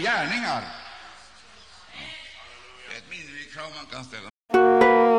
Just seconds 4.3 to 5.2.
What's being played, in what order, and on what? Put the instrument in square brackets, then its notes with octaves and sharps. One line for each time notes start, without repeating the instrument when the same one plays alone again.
[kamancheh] A#3 [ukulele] F#4
[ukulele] B4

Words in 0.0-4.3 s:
gärningar. Det är ett minimikrav man kan ställa.